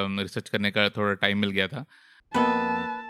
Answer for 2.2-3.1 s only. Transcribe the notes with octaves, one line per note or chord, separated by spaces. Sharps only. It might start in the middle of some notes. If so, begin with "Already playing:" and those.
F2 A#3 B3 A#4 B4 D#5 A5 E6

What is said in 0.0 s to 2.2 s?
रिसर्च करने का थोड़ा टाइम मिल गया था।